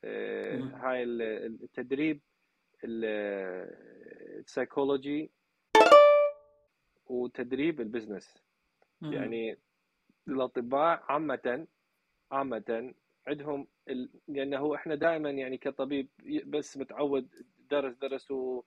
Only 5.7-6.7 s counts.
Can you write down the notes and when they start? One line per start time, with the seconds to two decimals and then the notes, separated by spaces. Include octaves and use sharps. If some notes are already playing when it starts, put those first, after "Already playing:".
5.75 A4
5.80 E5
5.86 F5
5.91 D5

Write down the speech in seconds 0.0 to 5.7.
هاي التدريب السيكولوجي